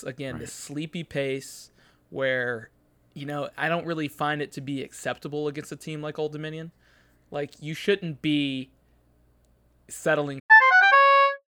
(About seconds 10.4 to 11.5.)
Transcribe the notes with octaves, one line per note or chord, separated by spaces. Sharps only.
A5
C5
F#5
G5
C#5